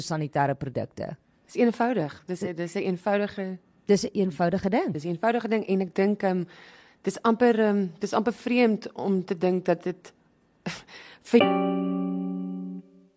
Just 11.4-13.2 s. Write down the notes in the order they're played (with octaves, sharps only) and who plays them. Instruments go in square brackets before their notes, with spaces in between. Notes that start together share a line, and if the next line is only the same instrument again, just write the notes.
[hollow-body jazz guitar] F#3 C#4 G4 D5